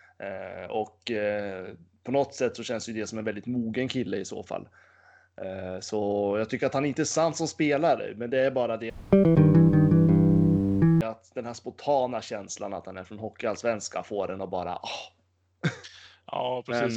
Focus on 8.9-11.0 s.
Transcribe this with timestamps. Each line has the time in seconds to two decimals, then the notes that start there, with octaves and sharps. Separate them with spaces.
9.13 G3
9.25 E3
9.37 G2 D#3
9.55 E3
9.73 D#3
9.91 E3
10.09 G2
10.82 E3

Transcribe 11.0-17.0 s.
att den här spontana känslan att han är från Hockeyallsvenskan får en att bara ah, ja precis.